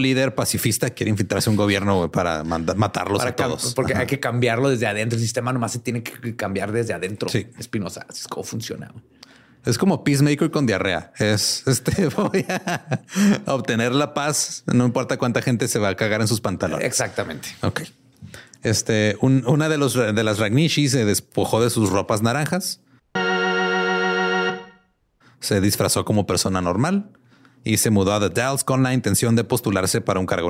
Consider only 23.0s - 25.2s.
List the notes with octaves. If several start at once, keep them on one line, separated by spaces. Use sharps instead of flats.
F#3 A#4 F6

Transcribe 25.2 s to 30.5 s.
se disfrazó como persona normal y se mudó a The Dalles con la intención de postularse para un cargo